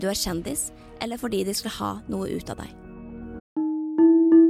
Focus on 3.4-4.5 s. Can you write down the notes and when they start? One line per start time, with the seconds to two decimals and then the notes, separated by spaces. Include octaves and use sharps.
3.57 D#4
3.98 E4
4.32 E4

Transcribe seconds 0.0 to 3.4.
er kjendis, eller fordi de skal ha noe ut av deg.